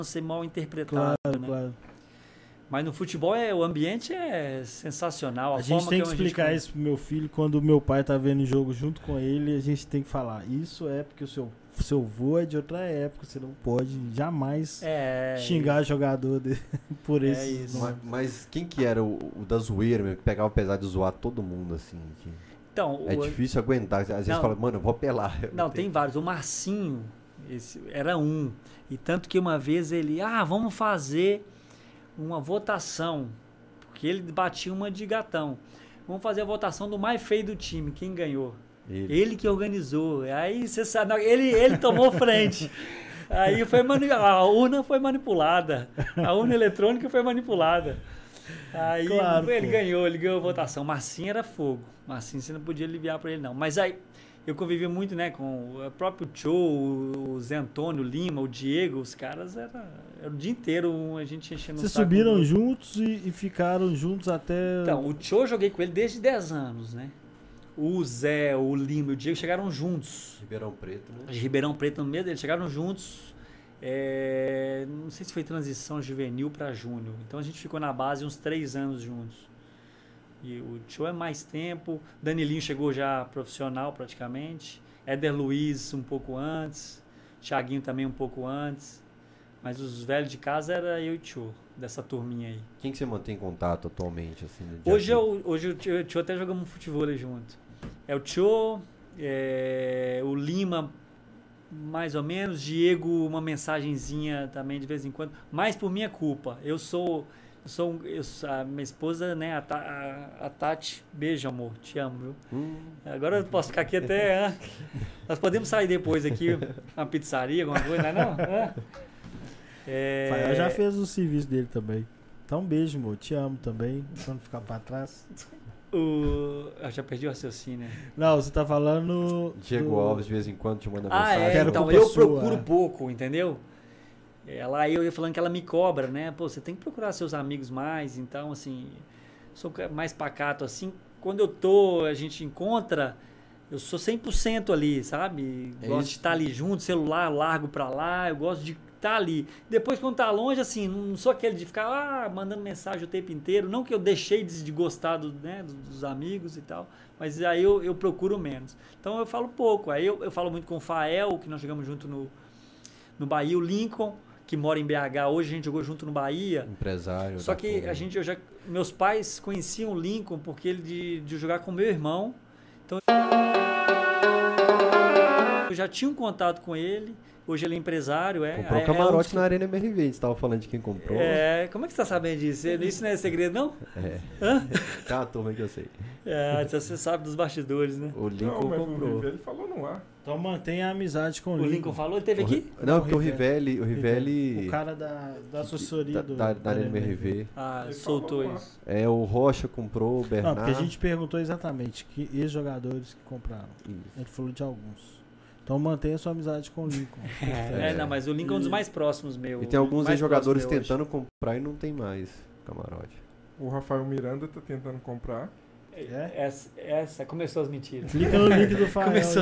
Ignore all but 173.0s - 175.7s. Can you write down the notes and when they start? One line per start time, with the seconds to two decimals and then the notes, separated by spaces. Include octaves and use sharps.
173.08 A#3
173.20 F#4
173.32 A#3
173.54 G3
173.88 G3
174.23 G#3
174.58 G3
174.69 G#3
174.80 G3
174.92 G#3 F4
175.09 D4
175.16 G3
175.27 C#4
175.38 A3
175.44 B3